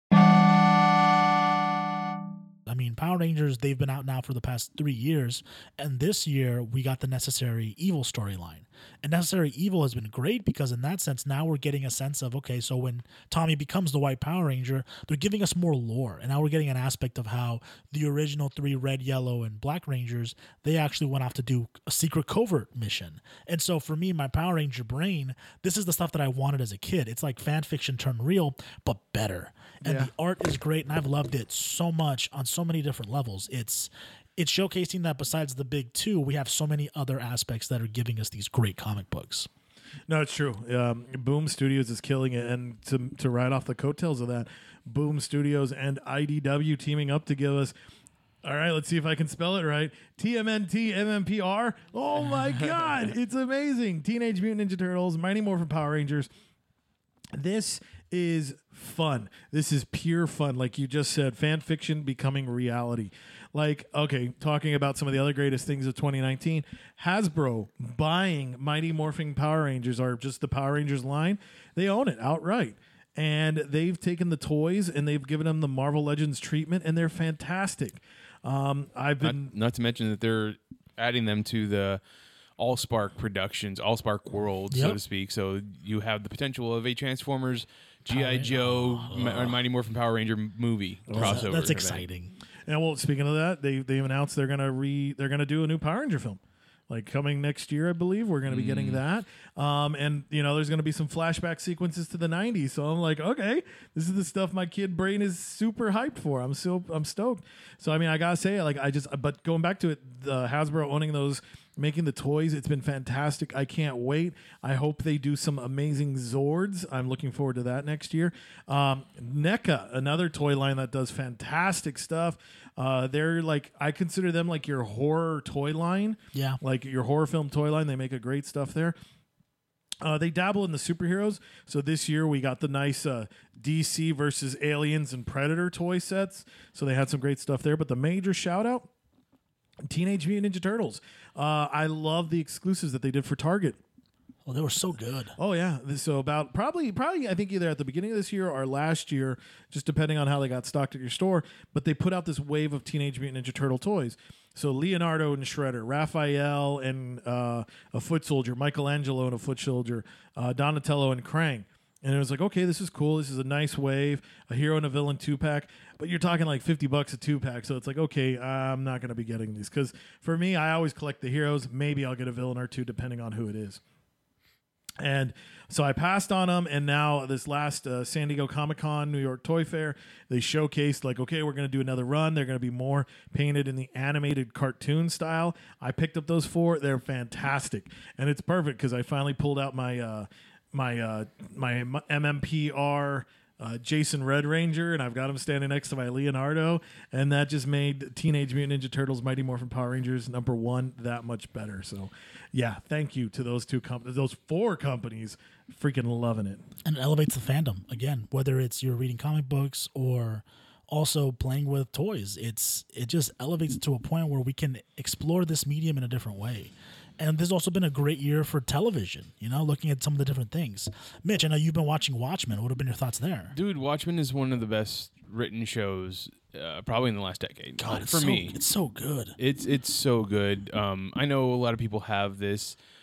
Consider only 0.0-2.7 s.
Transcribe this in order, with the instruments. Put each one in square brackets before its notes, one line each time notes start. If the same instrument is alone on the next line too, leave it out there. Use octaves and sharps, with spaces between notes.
[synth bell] E3 G3 [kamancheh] D4 F#5